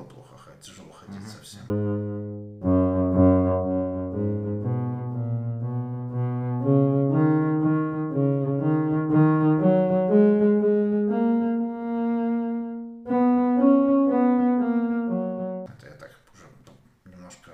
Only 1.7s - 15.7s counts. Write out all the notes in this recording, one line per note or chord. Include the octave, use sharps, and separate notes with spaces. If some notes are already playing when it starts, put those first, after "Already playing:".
Already playing: G#2
F#2
F#2
F#2
G#2
B2
A#2
B2
B2
C#3
D#3
D#3
C#3
D#3
D#3
F#3
G#3
G#3
A#3
A#3
B3
C#4
B3
A#3
F#3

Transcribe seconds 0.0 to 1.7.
плохо, тяжело ходить uh-huh. совсем.